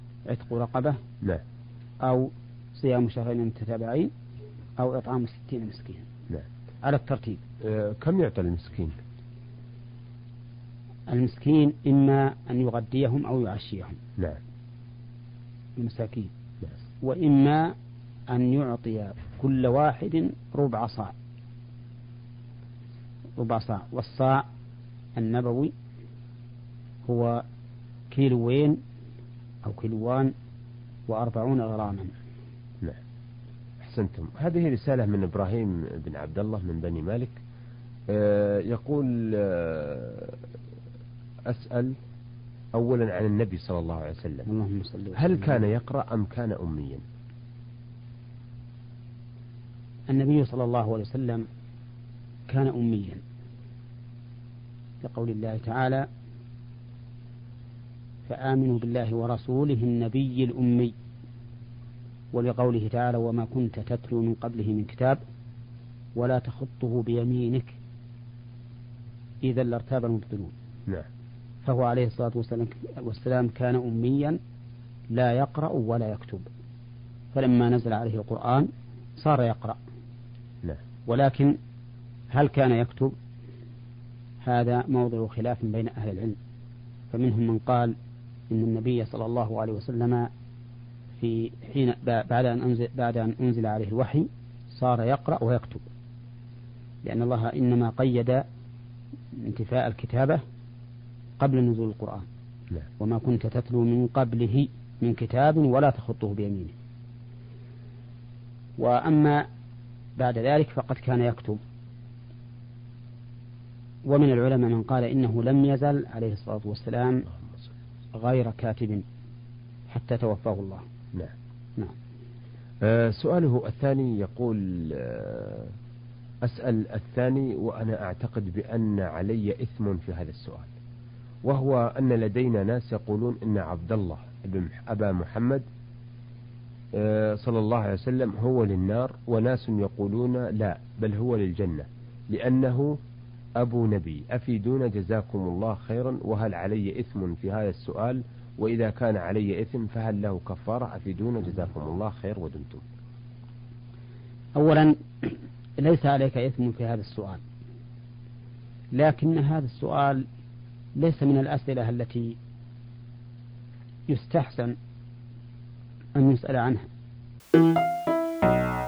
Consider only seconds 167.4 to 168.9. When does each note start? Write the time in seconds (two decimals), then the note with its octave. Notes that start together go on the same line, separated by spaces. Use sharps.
167.54 E3
167.76 F5
168.07 E4
168.42 B1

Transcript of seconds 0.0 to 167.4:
عتق رقبة نعم أو صيام شهرين متتابعين أو إطعام ستين مسكين. نعم على الترتيب. آه كم يعطى المسكين؟ المسكين إما أن يغديهم أو يعشيهم. نعم المساكين. نعم. وإما أن يعطي كل واحد ربع صاع. ربع صاع. والصاع النبوي هو كيلوين أو كيلوان وأربعون غراما. نعم. أحسنتم. هذه رسالة من إبراهيم بن عبد الله من بني مالك. آه يقول آه أسأل أولا عن النبي صلى الله عليه وسلم. اللهم صل هل كان يقرأ أم كان أميا؟ النبي صلى الله عليه وسلم كان أميا. لقول الله تعالى فآمنوا بالله ورسوله النبي الأمي ولقوله تعالى وما كنت تتلو من قبله من كتاب ولا تخطه بيمينك إذا لارتاب المبطلون. نعم. فهو عليه الصلاة والسلام, كان أميا لا يقرأ ولا يكتب. فلما نزل عليه القرآن صار يقرأ. نعم. ولكن هل كان يكتب؟ هذا موضع خلاف بين أهل العلم. فمنهم من قال إن النبي صلى الله عليه وسلم في حين بعد أن أنزل, بعد أن أنزل عليه الوحي صار يقرأ ويكتب. لأن الله إنما قيد انتفاء الكتابة قبل نزول القرآن. نعم. وما كنت تتلو من قبله من كتاب ولا تخطه بيمينه. وأما بعد ذلك فقد كان يكتب. ومن العلماء من قال إنه لم يزل عليه الصلاة والسلام غير كاتب حتى توفاه الله. نعم. نعم. آه سؤاله الثاني يقول آه أسأل الثاني وأنا أعتقد بأن علي إثم في هذا السؤال وهو أن لدينا ناس يقولون أن عبد الله بن أبا محمد آه صلى الله عليه وسلم هو للنار وناس يقولون لا بل هو للجنة لأنه أبو نبي أفيدونا جزاكم الله خيرا وهل علي إثم في هذا السؤال؟ وإذا كان علي إثم فهل له كفارة؟ أفيدونا جزاكم الله خير ودمتم. أولا ليس عليك إثم في هذا السؤال لكن هذا السؤال ليس من الأسئلة التي يستحسن أن يسأل عنها